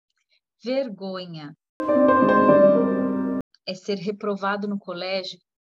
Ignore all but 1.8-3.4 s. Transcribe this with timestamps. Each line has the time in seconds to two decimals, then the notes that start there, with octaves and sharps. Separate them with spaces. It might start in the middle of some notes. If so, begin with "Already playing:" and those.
Already playing: D#4 C5
1.88 D5
1.95 C4
2.08 C5
2.22 G#3
2.29 C5
2.48 G3 D5
2.75 C4 A#4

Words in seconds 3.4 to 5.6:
é ser reprovado no colégio